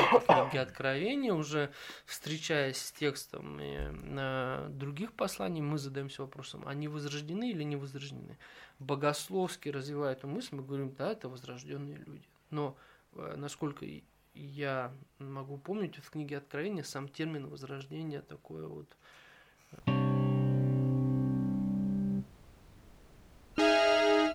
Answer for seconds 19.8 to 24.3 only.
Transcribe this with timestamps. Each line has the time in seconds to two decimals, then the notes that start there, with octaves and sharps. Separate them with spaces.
19.88 C2 C3 G3 D4 C#5
23.58 D#4 G#4 E5 F6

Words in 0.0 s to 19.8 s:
книги Откровения, уже встречаясь с текстами э, других посланий, мы задаемся вопросом, они возрождены или не возрождены. Богословски развивая эту мысль, мы говорим, да, это возрожденные люди. Но насколько я могу помнить, в книге Откровения сам термин возрождения такое вот